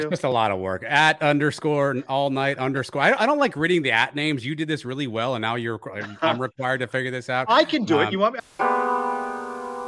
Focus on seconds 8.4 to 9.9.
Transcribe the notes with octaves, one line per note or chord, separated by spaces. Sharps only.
G3 G#3 A#3 B3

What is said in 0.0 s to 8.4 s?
It's just a lot of work. At underscore all night underscore. I, I don't like reading the at names. You did this really well, and now you're I'm required to figure this out. I can do um, it. You want me?